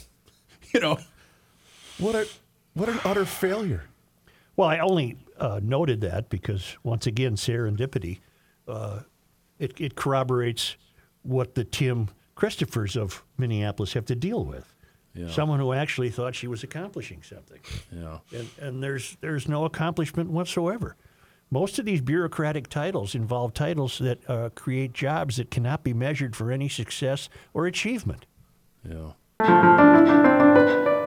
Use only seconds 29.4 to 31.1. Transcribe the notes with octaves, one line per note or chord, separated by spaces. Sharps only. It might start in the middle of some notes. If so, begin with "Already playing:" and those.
Already playing: A3
F3
F3
D4
E4
D4
C4
D4
B4
D5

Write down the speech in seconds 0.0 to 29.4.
You know, what a what an utter failure. Well, I only uh, noted that because, once again, serendipity. Uh, it, it corroborates what the Tim Christophers of Minneapolis have to deal with. Yeah. Someone who actually thought she was accomplishing something, Yeah. and, and there's there's no accomplishment whatsoever. Most of these bureaucratic titles involve titles that uh, create jobs that cannot be measured for any success or achievement Yeah.